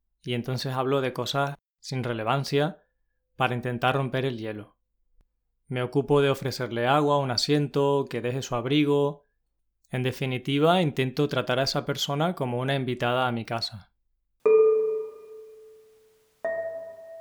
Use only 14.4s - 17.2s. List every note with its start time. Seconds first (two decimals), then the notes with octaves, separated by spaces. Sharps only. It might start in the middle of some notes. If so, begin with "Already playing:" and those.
14.46 A4
16.45 E5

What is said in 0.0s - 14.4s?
y entonces hablo de cosas sin relevancia para intentar romper el hielo. Me ocupo de ofrecerle agua, un asiento, que deje su abrigo, en definitiva, intento tratar a esa persona como una invitada a mi casa.